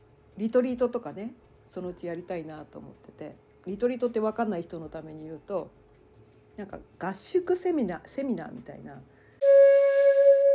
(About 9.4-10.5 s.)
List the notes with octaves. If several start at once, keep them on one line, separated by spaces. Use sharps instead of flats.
C#5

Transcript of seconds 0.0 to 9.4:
リトリートとかねそのうちやりたいなと思ってて。リトリートって分かんない人のために言うとなんか合宿セミナーセミナーみたいな